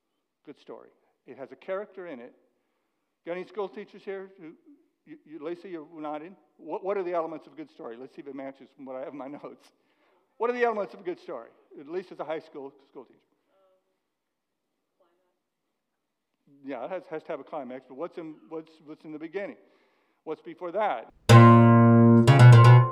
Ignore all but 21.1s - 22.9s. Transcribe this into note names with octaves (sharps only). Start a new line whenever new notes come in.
A#2
C#3
B2
A#2
B2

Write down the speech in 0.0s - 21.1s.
good story. It has a character in it. Got any school teachers here? Who, you, you, Lisa, you're nodding. What, what are the elements of a good story? Let's see if it matches from what I have in my notes. What are the elements of a good story? At least as a high school school teacher. Yeah, it has, has to have a climax, but what's in, what's, what's in the beginning? What's before that?